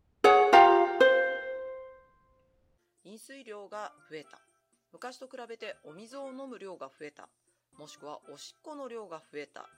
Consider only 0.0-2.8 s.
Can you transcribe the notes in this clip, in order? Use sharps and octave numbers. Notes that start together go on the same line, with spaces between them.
G#4 C#5 F#5
F4 G4 F5 A#5
C5